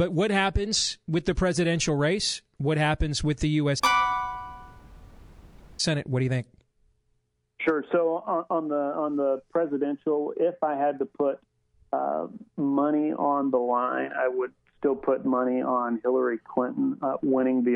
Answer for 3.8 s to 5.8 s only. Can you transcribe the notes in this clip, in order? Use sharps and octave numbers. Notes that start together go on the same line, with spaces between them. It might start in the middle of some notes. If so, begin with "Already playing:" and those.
F#5 B5 D6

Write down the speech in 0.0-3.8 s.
But what happens with the presidential race? What happens with the U.S.